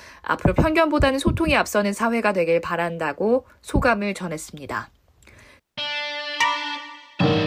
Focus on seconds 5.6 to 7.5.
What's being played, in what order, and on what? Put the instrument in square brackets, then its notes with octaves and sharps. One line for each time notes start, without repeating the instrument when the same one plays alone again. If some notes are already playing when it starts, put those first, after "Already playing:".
[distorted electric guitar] D4
[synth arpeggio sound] A#5 B5 D6
[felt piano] A1 G2 D#3 [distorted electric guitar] D#4 E5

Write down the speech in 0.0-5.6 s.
앞으로 편견보다는 소통이 앞서는 사회가 되길 바란다고 소감을 전했습니다.